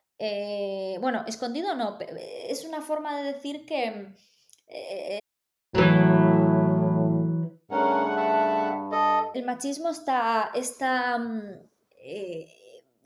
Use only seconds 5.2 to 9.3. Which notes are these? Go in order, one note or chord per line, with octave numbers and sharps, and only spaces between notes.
A2 E3 F#3
G2 C#3 A3 C#4 A#4 F#5
E5 A5
A4 D#5